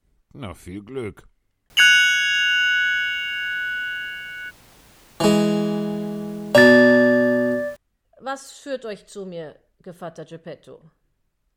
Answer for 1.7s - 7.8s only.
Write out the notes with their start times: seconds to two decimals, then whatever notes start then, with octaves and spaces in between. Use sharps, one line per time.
1.77 F#6 G#6 C#7 F7 F#7
5.20 E3 G#3
6.55 B2 D5 A#5 A6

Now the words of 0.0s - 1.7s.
Na, viel Glück.